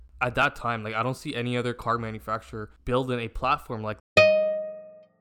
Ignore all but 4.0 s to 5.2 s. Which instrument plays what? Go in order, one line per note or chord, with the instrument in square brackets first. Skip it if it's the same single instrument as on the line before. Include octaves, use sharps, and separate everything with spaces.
[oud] D#5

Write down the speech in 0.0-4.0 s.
at that time, like I don't see any other car manufacturer building a platform like